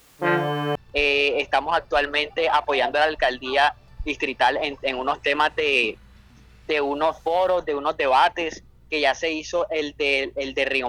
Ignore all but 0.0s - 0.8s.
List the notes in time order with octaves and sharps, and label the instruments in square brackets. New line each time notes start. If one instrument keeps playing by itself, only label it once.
[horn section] D3 [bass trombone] F3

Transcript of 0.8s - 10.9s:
eh, estamos actualmente apoyando a la alcaldía distrital en, en unos temas de, de, unos foros, de unos debates, que ya se hizo el de, el de Río